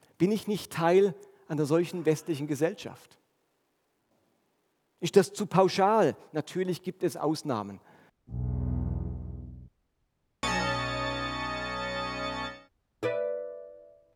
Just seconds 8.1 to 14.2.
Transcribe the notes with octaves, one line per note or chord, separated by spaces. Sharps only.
B1 E2
B1 C#4 D#5 A5 A6 C#7
B4 D5 E5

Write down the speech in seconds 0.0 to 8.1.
Bin ich nicht Teil einer solchen westlichen Gesellschaft? Ist das zu pauschal? Natürlich gibt es Ausnahmen.